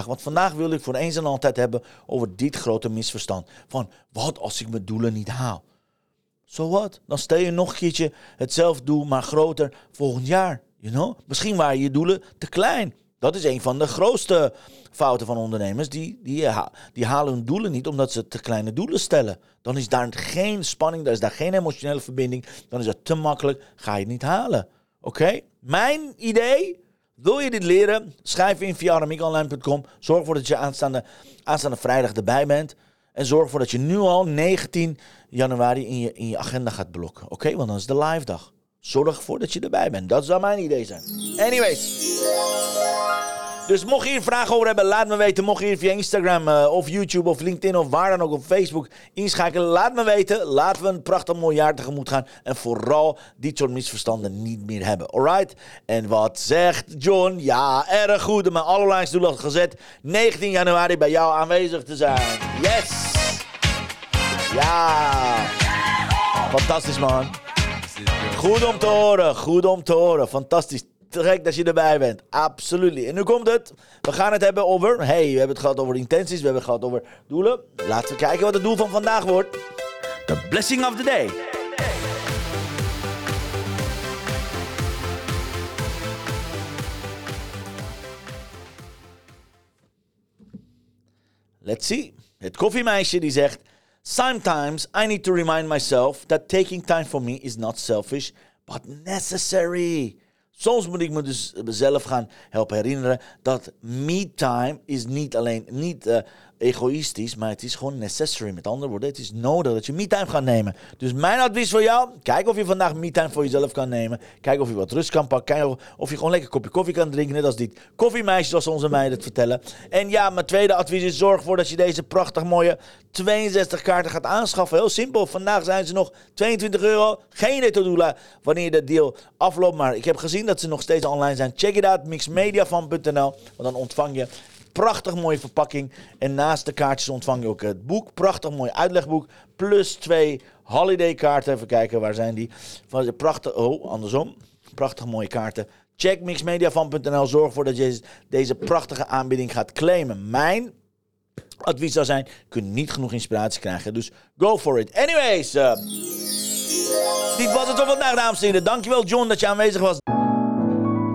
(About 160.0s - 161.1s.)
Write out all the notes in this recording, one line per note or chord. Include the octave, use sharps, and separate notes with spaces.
B2 A3 D4 G#5
A2 E3 B3 D4
C#6
B5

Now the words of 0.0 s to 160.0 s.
Want vandaag wil ik voor eens en altijd hebben over dit grote misverstand. Van, wat als ik mijn doelen niet haal? Zo so wat? Dan stel je nog een keertje hetzelfde doel, maar groter volgend jaar. You know? Misschien waren je doelen te klein. Dat is een van de grootste fouten van ondernemers. Die, die, die halen hun doelen niet omdat ze te kleine doelen stellen. Dan is daar geen spanning, dan is daar geen emotionele verbinding. Dan is het te makkelijk, ga je het niet halen. Oké? Mijn idee, wil je dit leren? Schrijf in via aramiekonline.com. Zorg ervoor dat je aanstaande, aanstaande vrijdag erbij bent. En zorg ervoor dat je nu al 19 januari in je, in je agenda gaat blokken. Oké? Want dan is de live dag. Zorg ervoor dat je erbij bent. Dat zou mijn idee zijn. Anyways. Dus mocht je hier vragen over hebben, laat me weten. Mocht je hier via Instagram uh, of YouTube of LinkedIn of waar dan ook op Facebook inschakelen, laat me weten. Laten we een prachtig mooi jaar tegemoet gaan. En vooral dit soort misverstanden niet meer hebben. Alright? En wat zegt John? Ja, erg goed. Mijn allerlangste doel had gezet. 19 januari bij jou aanwezig te zijn. Yes! Ja! Fantastisch man. Goed om te horen, goed om te horen. Fantastisch. Te gek dat je erbij bent. Absoluut. En nu komt het. We gaan het hebben over. Hey, we hebben het gehad over intenties. We hebben het gehad over doelen. Laten we kijken wat het doel van vandaag wordt. The blessing of the day. Let's see. Het koffiemeisje die zegt. Sometimes I need to remind myself that taking time for me is not selfish, but necessary. Soms moet ik me dus mezelf gaan helpen herinneren dat me time is niet alleen niet uh, egoïstisch, maar het is gewoon necessary. Met andere woorden, het is nodig dat je me-time gaat nemen. Dus mijn advies voor jou, kijk of je vandaag me-time voor jezelf kan nemen. Kijk of je wat rust kan pakken. Kijk of, je gewoon lekker kopje koffie kan drinken. Net als dit koffiemeisje, zoals onze meiden het vertellen. En ja, mijn tweede advies is zorg ervoor dat je deze prachtig mooie 62 kaarten gaat aanschaffen. Heel simpel. Vandaag zijn ze nog 22 euro. Geen etodoela wanneer de deal afloopt. Maar ik heb gezien dat ze nog steeds online zijn. Check it out, mixmediafan.nl. Want dan ontvang je prachtig mooie verpakking. En naast de kaartjes ontvang je ook het boek. Prachtig mooi uitlegboek. Plus twee holiday kaarten. Even kijken, waar zijn die? Van prachtig, oh, andersom. Prachtig mooie kaarten. Check mixmediafan.nl. Zorg ervoor dat je deze prachtige aanbieding gaat claimen. Mijn advies zou zijn, kun niet genoeg inspiratie krijgen. Dus go for it. Anyways... Uh, dit was het voor vandaag, dames en heren. Dankjewel John dat je aanwezig was.